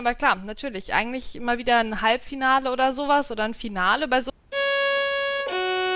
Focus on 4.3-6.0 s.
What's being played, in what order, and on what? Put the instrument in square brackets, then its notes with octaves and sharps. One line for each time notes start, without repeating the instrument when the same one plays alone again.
[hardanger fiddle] C#5
F#4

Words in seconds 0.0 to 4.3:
Aber klar, natürlich, eigentlich immer wieder ein Halbfinale oder sowas oder ein Finale bei so